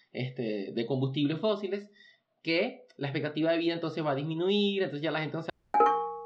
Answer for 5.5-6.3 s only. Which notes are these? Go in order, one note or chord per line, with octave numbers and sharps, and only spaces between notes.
G#5
A#4
C#6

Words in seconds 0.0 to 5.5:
este, de combustibles fósiles que la expectativa de vida entonces va a disminuir, entonces ya la gente no se